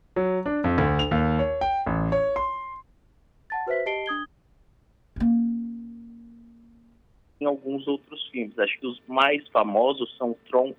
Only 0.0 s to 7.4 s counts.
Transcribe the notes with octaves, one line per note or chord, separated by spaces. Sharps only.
F#3
D4
F2
D2
F7
D#2
C#5
G5
A1
C#5
C6
F#5 A5 A6
F#4 B4 C5 E5 B6
G4 D#5 A5 C7 D7 G7
D4 D#6 G#6 G7
A#3 C#4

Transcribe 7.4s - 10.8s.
em alguns outros filmes. Acho que os mais famosos são Tron